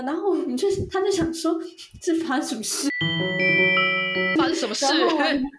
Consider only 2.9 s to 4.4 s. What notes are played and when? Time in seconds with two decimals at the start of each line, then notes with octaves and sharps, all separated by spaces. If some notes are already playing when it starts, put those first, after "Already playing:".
Already playing: B6
3.01 E3 G7
3.20 F#3
3.39 F#3 D7
3.48 E3
3.58 F#3
3.77 E6
4.15 F#3 B6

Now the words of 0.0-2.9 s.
然后你就他就想说，这发生什么事？